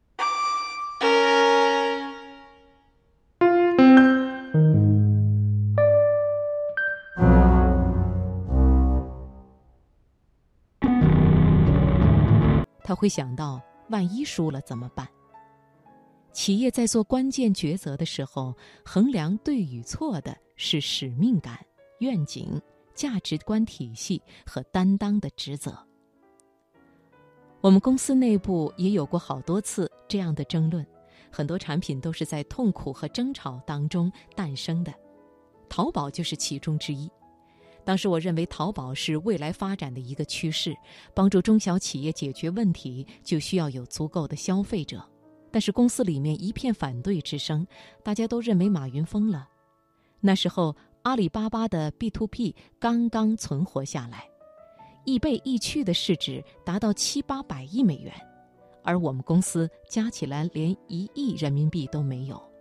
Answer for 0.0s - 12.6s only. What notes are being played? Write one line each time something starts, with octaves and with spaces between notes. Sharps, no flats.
D6
C#4 A#4
F4
C4
G6
D#3
G#2
D5
G6
B1 F2 B2 F#3
F#2
C2
B3 C#4
E1 F#2 D#3
E1 B1 F#2 D3
D2 G#2 D3 E3
A2 D3 E3
G#1 D2